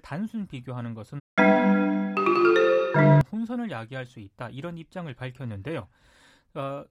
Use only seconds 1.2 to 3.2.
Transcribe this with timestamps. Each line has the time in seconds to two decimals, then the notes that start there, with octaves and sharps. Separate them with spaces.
1.38 G3 B3 D4 B4
2.17 G4
2.26 F4
2.35 G4
2.45 A4
2.56 C5
2.94 D3 G3 D4